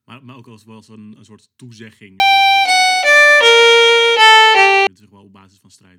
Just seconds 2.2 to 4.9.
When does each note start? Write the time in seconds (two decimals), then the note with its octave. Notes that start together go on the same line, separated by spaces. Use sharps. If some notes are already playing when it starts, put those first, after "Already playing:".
Already playing: G5
2.67 F#5
3.05 D5
3.42 A#4
4.18 A4
4.56 G4